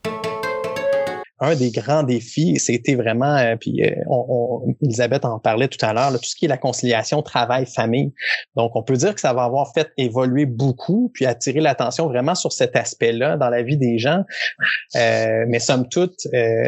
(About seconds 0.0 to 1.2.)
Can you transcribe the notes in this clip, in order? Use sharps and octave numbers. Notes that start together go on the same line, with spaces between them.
A3
A3
C5
A3
C#5
G#4
F#4